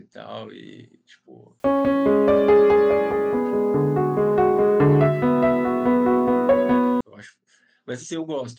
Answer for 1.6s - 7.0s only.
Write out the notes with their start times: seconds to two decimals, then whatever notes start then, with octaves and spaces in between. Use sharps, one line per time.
1.64 C#4
1.85 C#4
2.06 G#3
2.28 D5
2.48 G#4
2.70 G#4
2.90 D5
3.11 G#4
3.33 B3
3.53 G#3
3.74 D3
3.96 F#4
4.17 G#3
4.38 F#4
4.59 G#3
4.80 D3
5.01 E5
5.22 B3
5.42 E5
5.65 F#4
5.85 B3
6.06 F#4
6.27 B3
6.49 C#5
6.69 B3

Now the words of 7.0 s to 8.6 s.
eu acho. Mas assim, eu gosto,